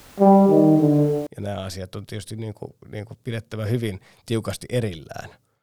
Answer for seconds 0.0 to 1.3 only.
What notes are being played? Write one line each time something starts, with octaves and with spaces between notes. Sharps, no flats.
G3
D#3
D3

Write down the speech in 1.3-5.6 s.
Ja nämä asiat on tietysti niin kuin, niin kuin pidettävä hyvin tiukasti erillään